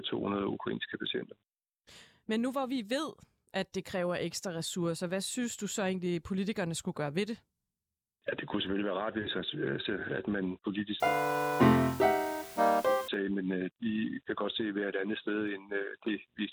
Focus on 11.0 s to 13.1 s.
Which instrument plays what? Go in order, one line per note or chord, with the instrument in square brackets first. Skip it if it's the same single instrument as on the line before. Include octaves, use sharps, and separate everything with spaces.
[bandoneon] D3 B4 [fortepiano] F5
[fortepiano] F2 C3 A3
[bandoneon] D#4 [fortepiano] G4 E5 F#5
[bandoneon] G3 A#3 D#4
[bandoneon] G4 [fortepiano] C5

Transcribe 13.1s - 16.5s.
sagde, men øh, vi kan godt se, at vi er et andet sted end øh, det, vi